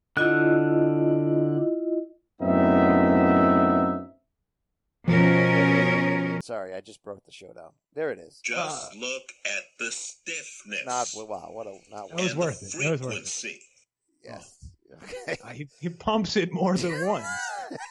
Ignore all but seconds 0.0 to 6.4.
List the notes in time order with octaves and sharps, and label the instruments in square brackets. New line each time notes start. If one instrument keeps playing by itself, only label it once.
[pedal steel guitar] D3 F#6 [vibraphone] E4 F4 D#5
[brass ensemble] F#2 A2 B3 C4 D#4 E5
[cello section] B2 C#4 A#4 [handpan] F3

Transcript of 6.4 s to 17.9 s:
Sorry, I just broke the show down. There it is. Just look at the stiffness. Not wow. What a not. That was worth the it. That was worth it. frequency. Yes. Okay. Uh, he, he pumps it more than once.